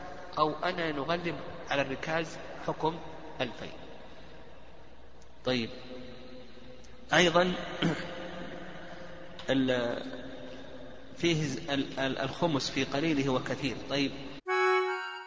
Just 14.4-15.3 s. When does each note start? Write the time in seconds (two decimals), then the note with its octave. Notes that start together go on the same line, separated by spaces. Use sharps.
14.48 F#4 G#5 E6 G#6
14.87 A#5 F6 G6